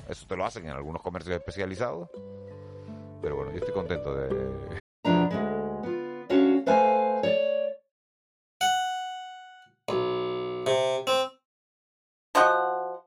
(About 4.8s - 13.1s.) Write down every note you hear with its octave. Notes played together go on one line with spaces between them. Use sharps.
E2 B2 F3 D4 B4 A#5
D2 C3 G#3
B3 F4
D2 C#4 D4 F#4 C#5 F5
A3 B4 C5 F5 G#5
C#5 D5
F#5
B1
C3
C4
F3 F#4 D#5 F#5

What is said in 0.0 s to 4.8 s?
Eso te lo hacen en algunos comercios especializados. Pero bueno, yo estoy contento de...